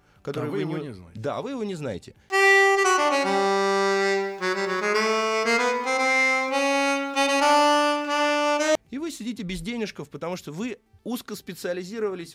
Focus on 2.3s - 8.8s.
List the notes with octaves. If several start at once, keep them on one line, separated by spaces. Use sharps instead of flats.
G4
G4
F#4
D4
C#4
G3
F#3
G3
F#3
G#3
A3
A#3
B3
C4
C4
C#4
C#4
C#4
D4
D4
D#4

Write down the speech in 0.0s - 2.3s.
который А вы его не знаете. Да, вы его не знаете.